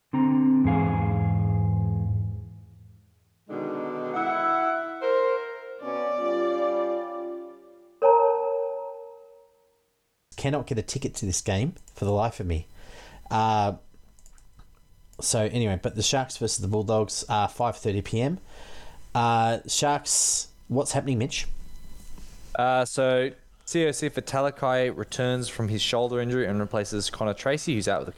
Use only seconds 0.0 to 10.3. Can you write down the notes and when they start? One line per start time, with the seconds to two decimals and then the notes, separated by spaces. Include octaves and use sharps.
0.13 D3 C4 A#5
0.64 E2 G#2 G#4 F5
3.48 B2 D3 D#3 G#3 D4 D#4
4.14 E4 F#5
5.02 A#4 C5
5.82 B2 B3 C#4 D5
6.19 G3 C#4 F4
8.02 A#4 C#5 G5 A5 A#5